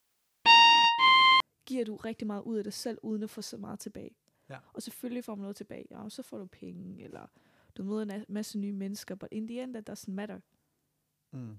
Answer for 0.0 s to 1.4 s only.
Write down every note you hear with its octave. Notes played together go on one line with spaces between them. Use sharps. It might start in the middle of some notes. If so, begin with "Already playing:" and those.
A#5
C6